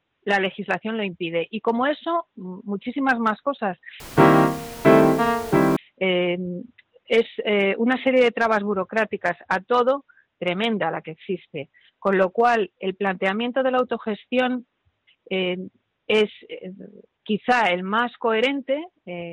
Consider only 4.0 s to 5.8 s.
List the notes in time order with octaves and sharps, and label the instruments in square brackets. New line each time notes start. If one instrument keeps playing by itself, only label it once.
[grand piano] D#3 G3 C4 E4 [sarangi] A#3
[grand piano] D#3 G3 C4 E4 [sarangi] A3
[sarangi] A#3
[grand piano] D#3 G3 C4 E4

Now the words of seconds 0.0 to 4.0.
la legislación lo impide. Y como eso, muchísimas más cosas.